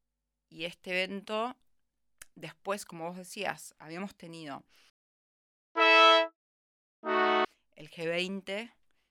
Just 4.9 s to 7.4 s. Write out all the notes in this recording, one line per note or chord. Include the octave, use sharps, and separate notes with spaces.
E4 A4 E5
A3 D#4 F#4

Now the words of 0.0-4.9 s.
y este evento Después, como vos decías, habíamos tenido